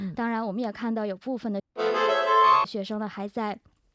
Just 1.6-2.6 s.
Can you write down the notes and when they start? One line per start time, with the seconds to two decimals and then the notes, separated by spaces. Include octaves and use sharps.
1.78 F3 A3 B3
1.94 G#4 A4 C5
2.08 C#5 E5
2.26 A4 C6
2.43 A5 C#6 D#6